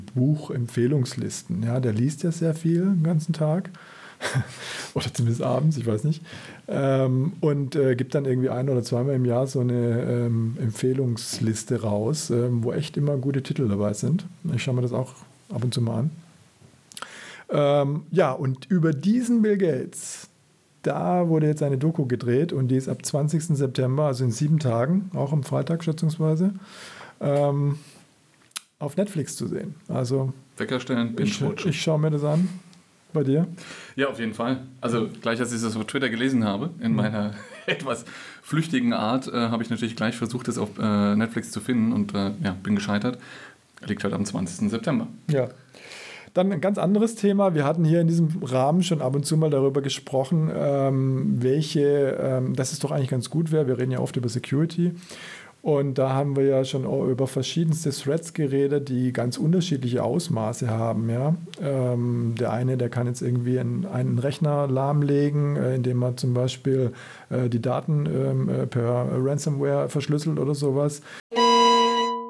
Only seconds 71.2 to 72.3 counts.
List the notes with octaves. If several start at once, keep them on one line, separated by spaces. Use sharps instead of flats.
A#3 B5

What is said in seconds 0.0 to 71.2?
Buchempfehlungslisten. Ja, der liest ja sehr viel den ganzen Tag. oder zumindest abends, ich weiß nicht. Ähm, und äh, gibt dann irgendwie ein oder zweimal im Jahr so eine ähm, Empfehlungsliste raus, ähm, wo echt immer gute Titel dabei sind. Ich schaue mir das auch ab und zu mal an. Ähm, ja, und über diesen Bill Gates, da wurde jetzt eine Doku gedreht und die ist ab 20. September, also in sieben Tagen, auch am Freitag schätzungsweise, ähm, auf Netflix zu sehen. Also Wecker stellen, ich, ich schaue mir das an. Bei dir? Ja, auf jeden Fall. Also gleich als ich das auf Twitter gelesen habe, in mhm. meiner etwas flüchtigen Art, äh, habe ich natürlich gleich versucht, das auf äh, Netflix zu finden und äh, ja, bin gescheitert. Liegt halt am 20. September. Ja. Dann ein ganz anderes Thema. Wir hatten hier in diesem Rahmen schon ab und zu mal darüber gesprochen, ähm, welche, ähm, dass es doch eigentlich ganz gut wäre. Wir reden ja oft über Security und da haben wir ja schon über verschiedenste Threads geredet, die ganz unterschiedliche Ausmaße haben. Ja? Ähm, der eine, der kann jetzt irgendwie einen, einen Rechner lahmlegen, äh, indem er zum Beispiel äh, die Daten ähm, äh, per Ransomware verschlüsselt oder sowas.